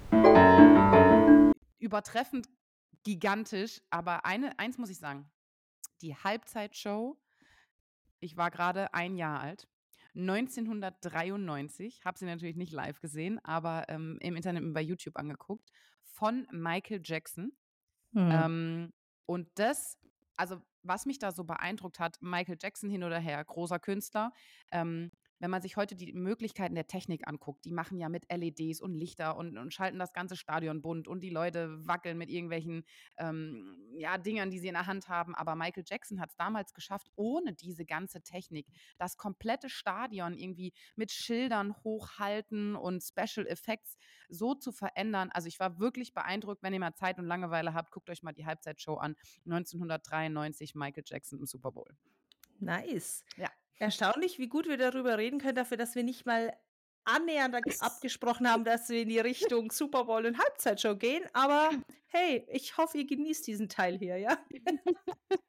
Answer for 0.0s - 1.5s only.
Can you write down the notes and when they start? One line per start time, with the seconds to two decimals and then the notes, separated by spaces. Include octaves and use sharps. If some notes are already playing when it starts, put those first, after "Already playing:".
0.12 A2
0.24 F#4 A4 D5 G5
0.35 F#2
0.58 A2 D4
0.75 G2
0.92 F#2 A4 E5 A5
1.11 A2
1.27 D4